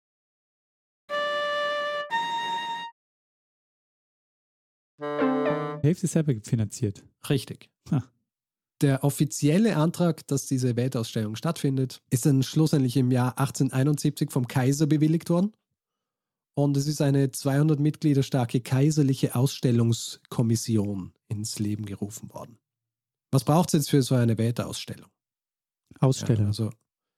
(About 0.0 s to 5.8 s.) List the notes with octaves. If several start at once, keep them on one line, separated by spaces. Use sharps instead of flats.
D5
A#5
D3
C4 A4 C5
D#3 D4 D5